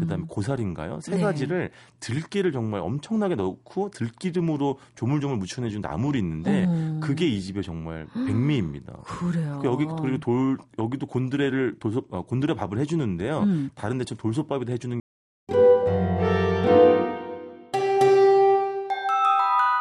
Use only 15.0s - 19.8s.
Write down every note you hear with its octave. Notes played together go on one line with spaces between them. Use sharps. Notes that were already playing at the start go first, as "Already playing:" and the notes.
G4 G#4 B4
F#2 F3
G4 A4 A#4
B3 D#4 F4 G4
G4
G4
G5
E6
D#6
B5
F#6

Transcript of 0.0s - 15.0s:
그다음에 고사리인가요? 세 네. 가지를 들깨를 정말 엄청나게 넣고 들기름으로 조물조물 묻혀내준 나물이 있는데 음. 그게 이 집의 정말 백미입니다. 그래요. 여기 그리고 돌 여기도 곤드레를 돌소 어, 곤드레 밥을 해주는데요. 음. 다른 데처럼 돌솥밥에도 해주는